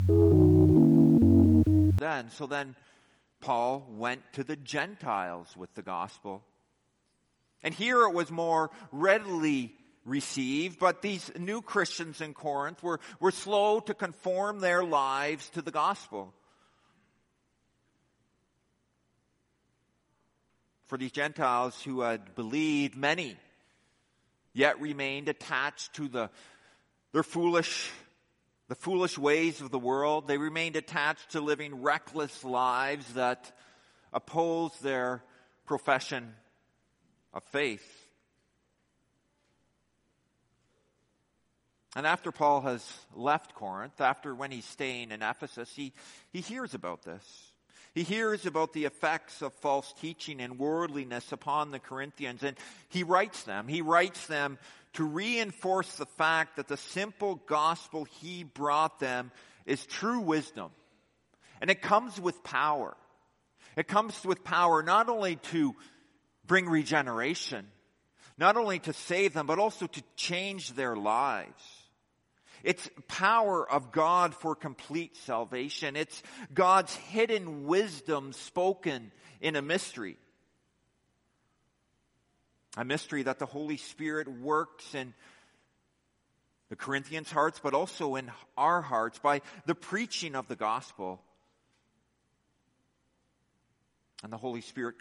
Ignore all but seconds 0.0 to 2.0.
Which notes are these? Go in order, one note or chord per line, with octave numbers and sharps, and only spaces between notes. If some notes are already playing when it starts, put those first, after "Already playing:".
Already playing: F#2
E4 G#4
D#3 D#4 F#4
F#4
A#3 C#4 E4
F#2 C#4 E4
D#4
F#2 D#4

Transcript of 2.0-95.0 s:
then? So then Paul went to the Gentiles with the gospel. And here it was more readily received, but these new Christians in Corinth were, were slow to conform their lives to the gospel. For these Gentiles who had believed, many yet remained attached to the, their foolish, the foolish ways of the world. They remained attached to living reckless lives that oppose their profession of faith. And after Paul has left Corinth, after when he's staying in Ephesus, he, he hears about this. He hears about the effects of false teaching and worldliness upon the Corinthians, and he writes them. He writes them to reinforce the fact that the simple gospel he brought them is true wisdom. And it comes with power. It comes with power not only to bring regeneration, not only to save them, but also to change their lives. It's power of God for complete salvation. It's God's hidden wisdom spoken in a mystery. A mystery that the Holy Spirit works in the Corinthians' hearts, but also in our hearts by the preaching of the gospel. And the Holy Spirit